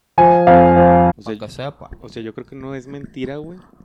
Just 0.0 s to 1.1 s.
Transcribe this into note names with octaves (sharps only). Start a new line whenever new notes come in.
F3 G#5
F2 F5
F3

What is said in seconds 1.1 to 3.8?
O sea. O sea, yo creo que no es mentira, güey.